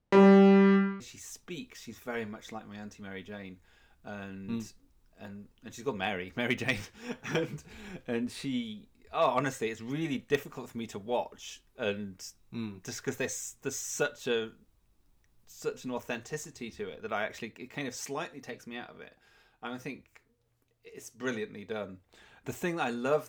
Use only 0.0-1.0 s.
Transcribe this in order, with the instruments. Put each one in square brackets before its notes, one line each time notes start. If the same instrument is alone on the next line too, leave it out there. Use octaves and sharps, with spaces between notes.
[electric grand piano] G3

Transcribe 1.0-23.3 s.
she speaks she's very much like my auntie mary jane. And hmm. and and she's called mary mary jane. And and she oh honestly it's really difficult for me to watch and hmm. just because there's there's such a such an authenticity to it that i actually it kind of slightly takes me out of it. And i think it's brilliantly done. The thing that I love